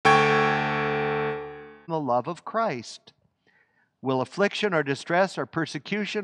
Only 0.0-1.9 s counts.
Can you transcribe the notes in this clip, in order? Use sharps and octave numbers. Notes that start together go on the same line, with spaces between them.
D2 A4 G5 C#6 G#6